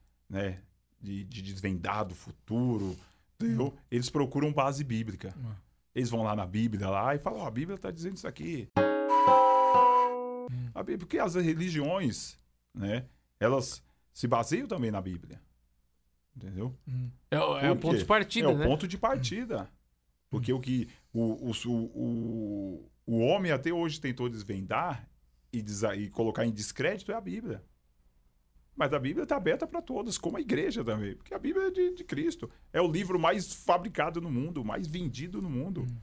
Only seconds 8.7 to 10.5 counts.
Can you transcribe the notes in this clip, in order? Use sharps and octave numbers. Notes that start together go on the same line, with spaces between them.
C#4 D#4 G#4
B5
C4
B3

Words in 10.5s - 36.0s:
Hum. A Bíblia, porque as religiões, né, elas se baseiam também na Bíblia. Entendeu? Hum. É, o- é o ponto de partida, é o né? ponto de partida. Porque o que o, o, o, o homem até hoje tentou desvendar e, desa- e colocar em descrédito é a Bíblia. Mas a Bíblia está aberta para todos, como a igreja também. Porque a Bíblia é de, de Cristo. É o livro mais fabricado no mundo, mais vendido no mundo.